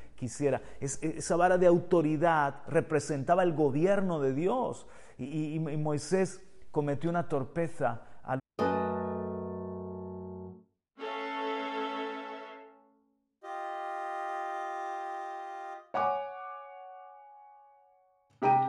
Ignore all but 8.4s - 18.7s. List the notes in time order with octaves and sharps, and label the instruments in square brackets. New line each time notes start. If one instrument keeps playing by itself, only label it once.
[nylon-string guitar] F#2 A3 B4 D#5
[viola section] A3 C#4 A4 B4 E5 F5
[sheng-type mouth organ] F4 G4 D#5
[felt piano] C#5 F#5 G#5 D6
C3 G4 G5 A#5 D#7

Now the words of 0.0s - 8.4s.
quisiera. esa vara de autoridad representaba el gobierno de Dios y, Moisés cometió una torpeza al